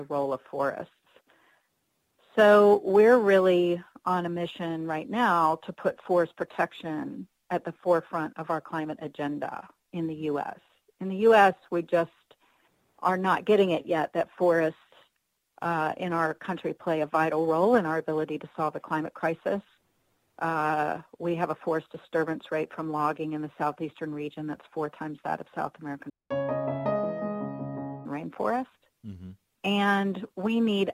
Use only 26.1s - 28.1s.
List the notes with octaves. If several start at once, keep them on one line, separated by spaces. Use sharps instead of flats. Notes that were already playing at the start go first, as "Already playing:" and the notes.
C#3 C#5
C#3 D#5
C#3 E5
G#3 D#5
E3
G#3
C#3
C#3
C#3